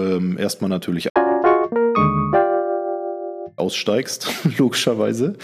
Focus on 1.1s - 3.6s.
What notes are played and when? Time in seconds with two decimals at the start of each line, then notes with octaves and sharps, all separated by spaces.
1.16 C#4 F4 F#4 D5 G#5 A#5
1.44 F4 F#4 G#4 D#5 C#6
1.72 A#3 A#4
1.95 D#2 D3 G#3 C#6 D#6
2.33 F4 G4 D5 F5 G5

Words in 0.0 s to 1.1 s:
ähm, erstmal natürlich